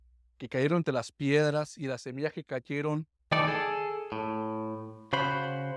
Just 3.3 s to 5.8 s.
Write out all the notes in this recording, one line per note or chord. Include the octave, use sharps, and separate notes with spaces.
D#3 E3 A3 D#4 A4 D5
G#4 A4
A2
C#3 F#4 C5 B5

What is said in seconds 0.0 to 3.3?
que cayeron entre las piedras y las semillas que cayeron